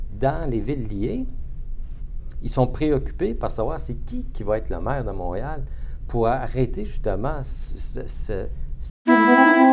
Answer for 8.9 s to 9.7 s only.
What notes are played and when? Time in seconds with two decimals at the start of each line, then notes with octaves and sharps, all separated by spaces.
9.07 B3 E4
9.16 A3
9.26 B3
9.36 C4
9.45 D#4
9.55 C4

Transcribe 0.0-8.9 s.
dans les villes liées, ils sont préoccupés par savoir c'est qui qui va être le maire de Montréal pour arrêter justement ce,